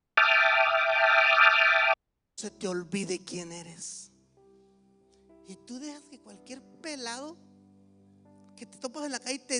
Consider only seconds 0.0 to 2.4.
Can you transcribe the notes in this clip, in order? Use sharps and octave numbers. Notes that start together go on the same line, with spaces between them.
E5 G5 A5 D6 D#6 F6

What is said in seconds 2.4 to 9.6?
se te olvide quién eres. Y tú dejas que cualquier pelado que te topas en la calle te